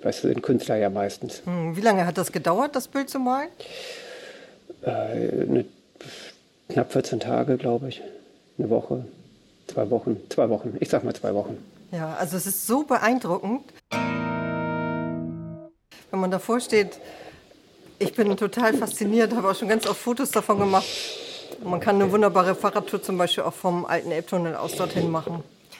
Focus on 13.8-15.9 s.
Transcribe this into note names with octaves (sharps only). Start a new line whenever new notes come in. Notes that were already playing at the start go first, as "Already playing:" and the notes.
E2 A2 E3 B3 D#4 E4 A#4 D5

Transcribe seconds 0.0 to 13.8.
Das sind Künstler ja meistens. Hm, wie lange hat das gedauert, das Bild zu malen? Äh, eine, knapp 14 Tage, glaube ich. Eine Woche, zwei Wochen, zwei Wochen. Ich sag mal zwei Wochen. Ja, also es ist so beeindruckend,